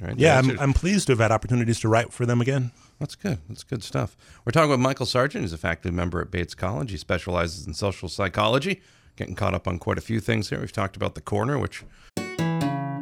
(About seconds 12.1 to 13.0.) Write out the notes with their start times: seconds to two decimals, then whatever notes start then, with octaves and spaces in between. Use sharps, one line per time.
12.17 F#4
12.38 E3
12.61 C#3